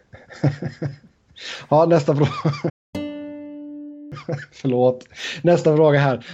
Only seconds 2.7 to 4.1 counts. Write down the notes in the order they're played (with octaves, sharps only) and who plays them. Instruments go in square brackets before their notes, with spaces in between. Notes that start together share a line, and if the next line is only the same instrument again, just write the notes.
[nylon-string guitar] D4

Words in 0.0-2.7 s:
ja nästa fråga.